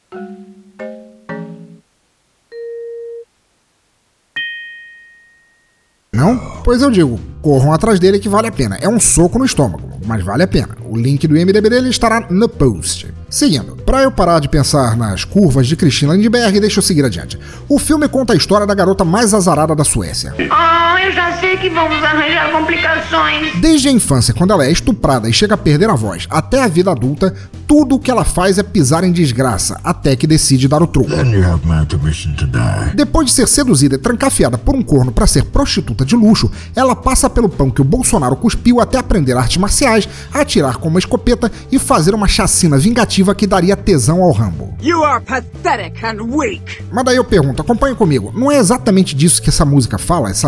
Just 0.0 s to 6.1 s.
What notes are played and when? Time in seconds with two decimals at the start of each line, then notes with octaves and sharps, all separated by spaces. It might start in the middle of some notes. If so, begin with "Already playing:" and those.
0.12 G3 G#3 F#4
0.79 A3 G4 C5 D#5
1.29 E3 F3 A3 C#4 G#4 C#5
2.52 A#4
4.36 A#6 D#7 G7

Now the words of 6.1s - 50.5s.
Não? Pois eu digo, corram atrás dele que vale a pena. É um soco no estômago, mas vale a pena. O link do IMDB dele estará no post. Seguindo, para eu parar de pensar nas curvas de Cristina Lindbergh, deixa eu seguir adiante. O filme conta a história da garota mais azarada da Suécia. Ah, eu já sei que vamos arranjar complicações. Desde a infância, quando ela é estuprada e chega a perder a voz, até a vida adulta, tudo o que ela faz é pisar em desgraça, até que decide dar o troco. Depois de ser seduzida e trancafiada por um corno para ser prostituta de luxo, ela passa pelo pão que o Bolsonaro cuspiu até aprender artes marciais, atirar com uma escopeta e fazer uma chacina vingativa que daria tesão ao Rambo. Mas daí eu pergunto, acompanha comigo, não é exatamente disso que essa música fala, essa